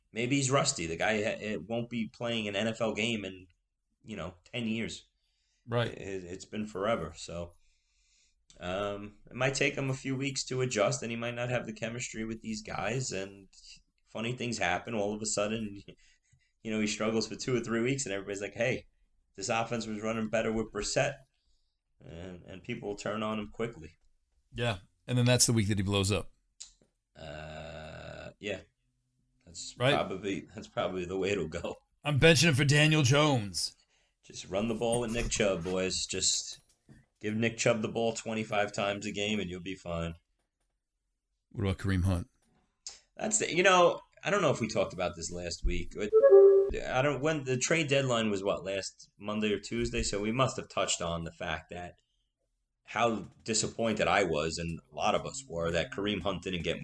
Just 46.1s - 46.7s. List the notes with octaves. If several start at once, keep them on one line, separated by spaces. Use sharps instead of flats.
A4
C#5
G4